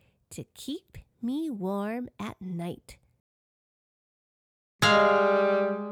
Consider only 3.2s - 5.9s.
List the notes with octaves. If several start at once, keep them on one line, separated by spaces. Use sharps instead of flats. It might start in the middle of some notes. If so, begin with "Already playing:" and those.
G3 G#3 F5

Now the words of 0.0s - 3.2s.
to keep me warm at night。